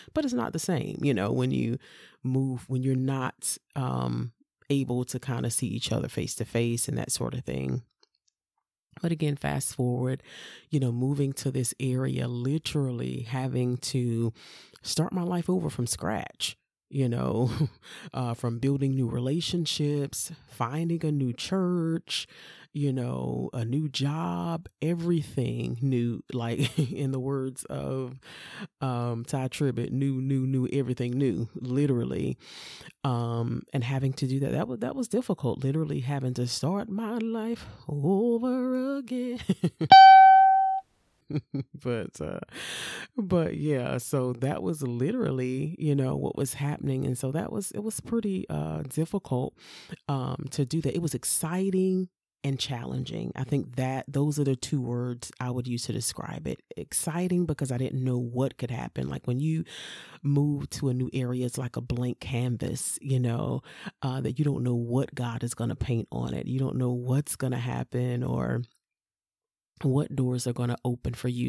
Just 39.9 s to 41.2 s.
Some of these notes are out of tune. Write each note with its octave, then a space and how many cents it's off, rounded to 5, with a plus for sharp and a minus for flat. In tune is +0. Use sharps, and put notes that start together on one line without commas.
G5 -35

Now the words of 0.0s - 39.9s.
But it's not the same, you know, when you move, when you're not um, able to kind of see each other face to face and that sort of thing. But again, fast forward, you know, moving to this area, literally having to start my life over from scratch you know, uh, from building new relationships, finding a new church, you know, a new job, everything new, like in the words of, um, Tye Tribbett, new, new, new, everything new, literally. Um, and having to do that, that was, that was difficult, literally having to start my life over again.